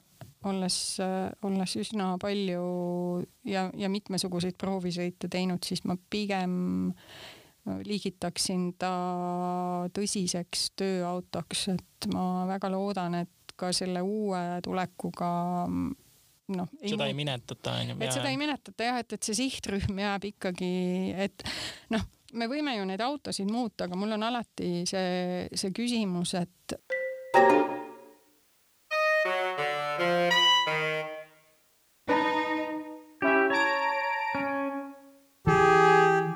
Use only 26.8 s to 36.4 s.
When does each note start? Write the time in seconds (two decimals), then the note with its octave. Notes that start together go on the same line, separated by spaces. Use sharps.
26.90 C5 B6
27.34 A#3 F#4 G4 C5 C#5 G5 A#5 A#6
27.50 D4 F4 A4
28.92 D#5
29.25 F#3
29.58 D3
29.98 F3
30.31 B5
30.67 D#3
32.09 D#4 B4 A5 A#5
33.22 C#4 E4 G4 E5
33.50 C#5 A5 A#5 D7
34.35 C#4
35.47 E3 G4 G#4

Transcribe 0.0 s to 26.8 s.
olles, olles üsna palju ja, ja mitmesuguseid proovisõite teinud, siis ma pigem liigitaksin ta tõsiseks tööautoks, et ma väga loodan, et ka selle uue tulekuga noh. seda ei minetata, on ju. et seda ei minetata jah, et, et see sihtrühm jääb ikkagi, et noh me võime ju neid autosid muuta, aga mul on alati see, see küsimus, et